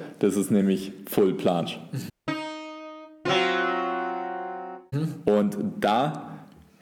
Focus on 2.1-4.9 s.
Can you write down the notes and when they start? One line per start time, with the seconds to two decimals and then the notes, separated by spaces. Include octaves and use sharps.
2.28 D#4
3.25 F#3 C4 F4